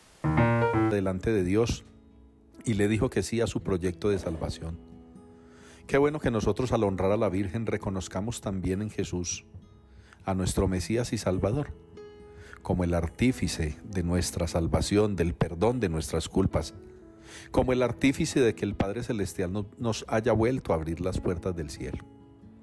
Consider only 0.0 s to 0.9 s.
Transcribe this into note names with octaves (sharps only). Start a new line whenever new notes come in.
D#2
A#2
A#4
A2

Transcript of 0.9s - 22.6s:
delante de Dios y le dijo que sí a su proyecto de salvación. Qué bueno que nosotros al honrar a la Virgen reconozcamos también en Jesús a nuestro Mesías y Salvador, como el artífice de nuestra salvación, del perdón de nuestras culpas, como el artífice de que el Padre Celestial nos haya vuelto a abrir las puertas del cielo.